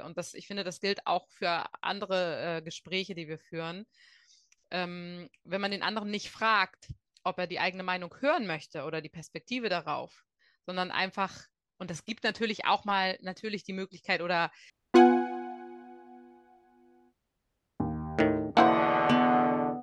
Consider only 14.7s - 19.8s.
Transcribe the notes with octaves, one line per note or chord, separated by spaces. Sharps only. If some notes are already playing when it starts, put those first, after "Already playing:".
B3 F4 F#5 G#5
D#2
A2 D#3
E2 B2 D3 A#3 E4 C5 F#5
B3